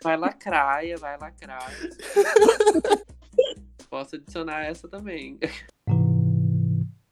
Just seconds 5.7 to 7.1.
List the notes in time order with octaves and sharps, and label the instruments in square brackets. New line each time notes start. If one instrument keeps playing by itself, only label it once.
[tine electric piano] G#2 C3 E3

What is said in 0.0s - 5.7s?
Vai lacraia, vai lacraia. Posso adicionar essa também.